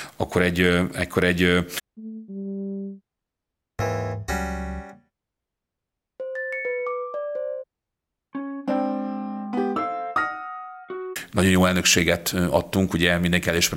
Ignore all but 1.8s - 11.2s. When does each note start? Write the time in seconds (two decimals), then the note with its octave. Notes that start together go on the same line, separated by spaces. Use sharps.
1.97 A3
2.29 G3
3.79 D#2 G#2 E3
4.28 C#2 F#3 G3 C#4 F#4
6.20 C5
6.35 A6
6.52 C#7
6.65 B4
6.87 D6
7.14 D5
7.35 C5
8.35 C#4
8.68 G#3 C4 D4 G5
9.53 B3 G4
9.76 A4 C5 F5 E6
10.16 F#5 D#6 F6 A#6
10.90 F#4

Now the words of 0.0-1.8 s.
akkor egy, akkor egy